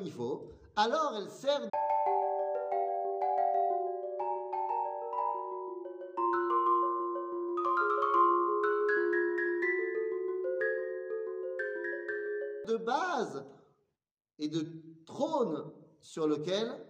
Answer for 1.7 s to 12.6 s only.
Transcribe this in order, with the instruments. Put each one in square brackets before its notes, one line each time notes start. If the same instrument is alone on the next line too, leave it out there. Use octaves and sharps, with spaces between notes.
[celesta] D5 G5 A5
D5 G5 A5
G4 F#5 G#5
D5
D5
B4
G4 F5 G5
D5
G4
D5 F#5 G#5
D5 F5 G5
G4 F5
F#4
D5
D5
F#4 G#5 A#5
F#4
D5 G5 A5
A#4 G#5 A#5
D5
A#4
B5
D5 G#5 A#5
F#4
F#4
F4
C#5
C#5
F4 A#5 C6
F4 E6 F#6
A#4 C6 D6
F4 C6 D6
C#5
F4
C#5
F4
F4
D#6
C#5 C6 D6
D#6 F6
G#4
D6 E6
C#5 C#6 D#6
F4 C6 D6
F4
G#4
G#4 E6 F#6
G#4
F#6 G#6
F4
F4 G#6 A#6
F4
G#6 A#6
F4
F#4 A6 B6
A4
A4
F#4
F#4
C5
A4 G#6 A#6
F#4
F#4
A4
F#4
C5
G#4 G6 A6
F4
G#6 A#6
C#5
G#4 G6 A6
G#4
C#5